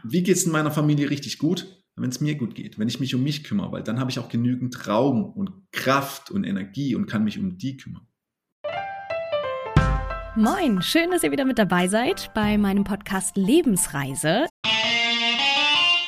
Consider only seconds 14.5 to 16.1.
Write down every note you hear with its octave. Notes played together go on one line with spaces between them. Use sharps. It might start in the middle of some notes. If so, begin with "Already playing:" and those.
A3
A#3
C#4
D4
F4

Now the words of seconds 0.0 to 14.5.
Wie geht's in meiner Familie richtig gut? Wenn es mir gut geht, wenn ich mich um mich kümmere, weil dann habe ich auch genügend Raum und Kraft und Energie und kann mich um die kümmern. Moin, schön, dass ihr wieder mit dabei seid bei meinem Podcast Lebensreise.